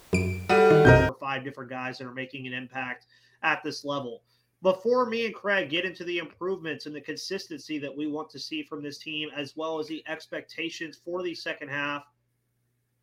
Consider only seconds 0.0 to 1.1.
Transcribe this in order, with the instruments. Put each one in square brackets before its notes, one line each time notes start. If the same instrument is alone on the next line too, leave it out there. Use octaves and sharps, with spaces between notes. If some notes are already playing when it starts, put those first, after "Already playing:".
[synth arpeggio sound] F#2 D7
[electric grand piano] G3 F#5 D#7 [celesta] F#4 A4 [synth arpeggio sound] D#6
[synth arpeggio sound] D#3
[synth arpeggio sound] B1 F#2 C3 [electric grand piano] A#4 D#5 G6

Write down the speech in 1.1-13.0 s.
or five different guys that are making an impact at this level before me and Craig get into the improvements and the consistency that we want to see from this team, as well as the expectations for the second half,